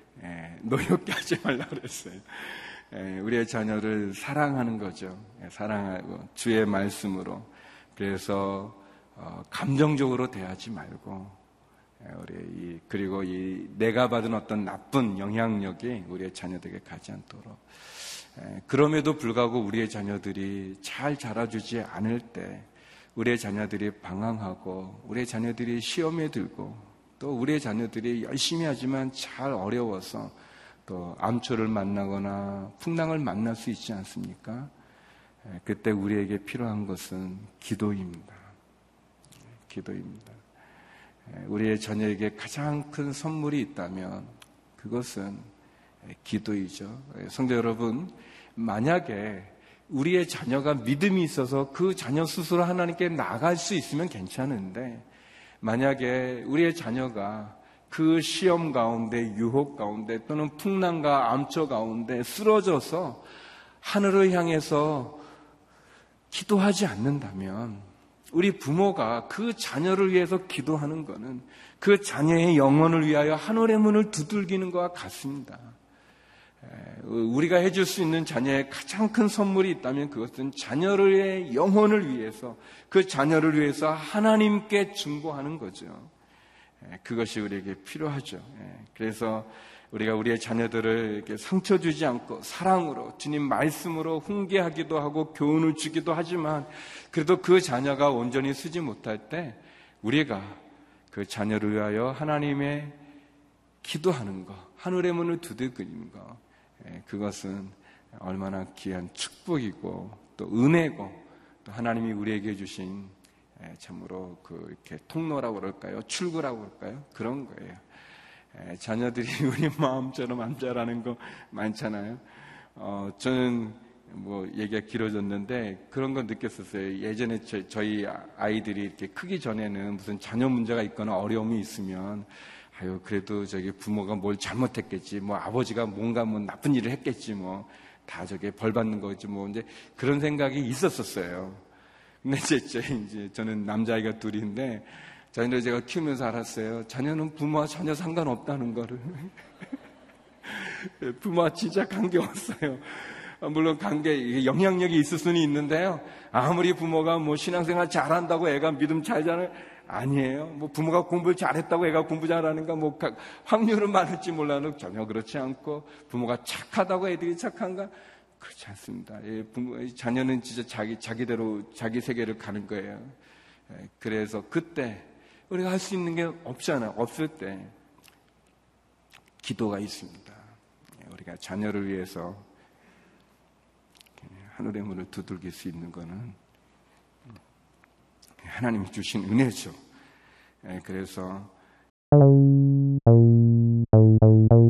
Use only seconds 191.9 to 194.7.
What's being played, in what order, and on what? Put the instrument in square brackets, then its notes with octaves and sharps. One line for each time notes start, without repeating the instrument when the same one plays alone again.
[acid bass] D3
C#3
A#2
A2
A2
A#2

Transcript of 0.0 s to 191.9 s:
예, 노엽게 하지 말라 그랬어요. 예, 우리의 자녀를 사랑하는 거죠. 예, 사랑하고 주의 말씀으로 그래서 어, 감정적으로 대하지 말고 예, 우리 이, 그리고 이 내가 받은 어떤 나쁜 영향력이 우리의 자녀들에게 가지 않도록 예, 그럼에도 불구하고 우리의 자녀들이 잘 자라주지 않을 때 우리의 자녀들이 방황하고 우리의 자녀들이 시험에 들고 또 우리의 자녀들이 열심히 하지만 잘 어려워서 또 암초를 만나거나 풍랑을 만날 수 있지 않습니까? 예, 그때 우리에게 필요한 것은 기도입니다. 기도입니다. 예, 우리의 자녀에게 가장 큰 선물이 있다면 그것은 기도이죠. 예, 성도 여러분, 만약에 우리의 자녀가 믿음이 있어서 그 자녀 스스로 하나님께 나갈 수 있으면 괜찮은데 만약에 우리의 자녀가 그 시험 가운데 유혹 가운데 또는 풍랑과 암초 가운데 쓰러져서 하늘을 향해서 기도하지 않는다면 우리 부모가 그 자녀를 위해서 기도하는 것은 그 자녀의 영혼을 위하여 하늘의 문을 두들기는 것과 같습니다. 우리가 해줄 수 있는 자녀의 가장 큰 선물이 있다면 그것은 자녀의 영혼을 위해서 그 자녀를 위해서 하나님께 중보하는 거죠. 그것이 우리에게 필요하죠. 그래서 우리가 우리의 자녀들을 이렇게 상처 주지 않고 사랑으로 주님 말씀으로 훈계하기도 하고 교훈을 주기도 하지만 그래도 그 자녀가 온전히 쓰지 못할 때 우리가 그 자녀를 위하여 하나님의 기도하는 것, 하늘의 문을 두들기는 것, 예, 그것은 얼마나 귀한 축복이고 또 은혜고 또 하나님이 우리에게 주신 예, 참으로 그 이렇게 통로라고 그럴까요? 출구라고 그럴까요? 그런 거예요. 예, 자녀들이 우리 마음처럼 안 자라는 거 많잖아요. 어, 저는 뭐 얘기가 길어졌는데 그런 건 느꼈었어요. 예전에 저, 희 아이들이 이렇게 크기 전에는 무슨 자녀 문제가 있거나 어려움이 있으면 아유 그래도 저기 부모가 뭘 잘못했겠지 뭐 아버지가 뭔가 뭐 나쁜 일을 했겠지 뭐 다 저게 벌 받는 거지 뭐 이제 그런 생각이 있었었어요. 근데 이제, 이제 저는 남자아이가 둘인데 자녀를 제가 키우면서 알았어요. 자녀는 부모와 전혀 상관없다는 거를. 부모와 진짜 관계 없어요. 물론 관계, 영향력이 있을 수는 있는데요. 아무리 부모가 뭐 신앙생활 잘한다고 애가 믿음 잘 자는, 아니에요. 뭐 부모가 공부를 잘했다고 애가 공부 잘하는가, 뭐 확률은 많을지 몰라도 전혀 그렇지 않고, 부모가 착하다고 애들이 착한가? 그렇지 않습니다. 예, 부모, 자녀는 진짜 자기, 자기대로, 자기 세계를 가는 거예요. 예, 그래서 그때, 우리가 할 수 있는 게 없잖아요. 없을 때 기도가 있습니다. 우리가 자녀를 위해서 하늘의 문을 두들길 수 있는 것은 하나님이 주신 은혜죠. 그래서